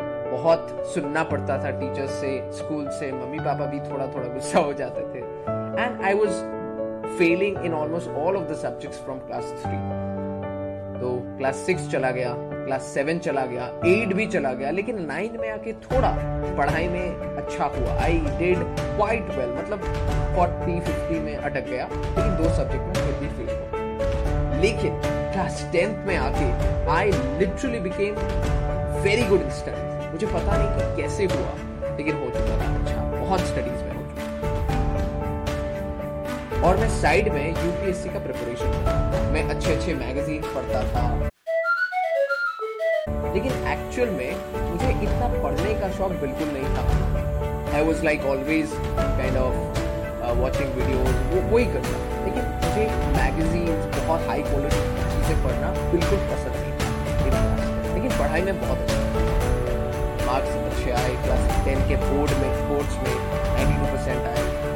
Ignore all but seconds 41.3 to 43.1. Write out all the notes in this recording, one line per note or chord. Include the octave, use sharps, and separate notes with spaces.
E5
F6
F#6
F#5
E5
C#5
F6
E6
A4
E5
D#5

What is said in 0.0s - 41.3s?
बहुत सुनना पड़ता था टीचर्स से स्कूल से. मम्मी पापा भी थोड़ा थोड़ा गुस्सा हो जाते थे. And I was failing in almost all of the subjects from class three to class six चला गया क्लास सेवन चला गया एट भी चला गया, लेकिन नाइन में आके थोड़ा पढ़ाई में अच्छा हुआ। आई डिड क्वाइट वेल मतलब फोर्टी फिफ्टी में अटक गया, लेकिन दो सब्जेक्ट में भी फेल हुआ। लेकिन क्लास टेंथ में आके I literally became very good in मुझे पता नहीं कि कैसे हुआ, लेकिन हो चुका था अच्छा बहुत स्टडीज़ में और मैं साइड में यूपीएससी का प्रिपरेशन मैं अच्छे अच्छे मैगजीन पढ़ता था,